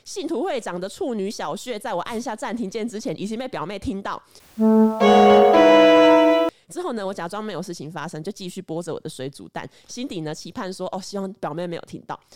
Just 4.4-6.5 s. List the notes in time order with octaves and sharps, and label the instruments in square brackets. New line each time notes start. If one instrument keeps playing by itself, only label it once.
[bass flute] A3
[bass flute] G#3 [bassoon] A#3 [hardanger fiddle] C#5 F#5
[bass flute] D#4 [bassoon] E4 [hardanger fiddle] B4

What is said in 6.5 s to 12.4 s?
之后呢，我假装没有事情发生，就继续剥着我的水煮蛋，心底呢期盼说：哦，希望表妹没有听到。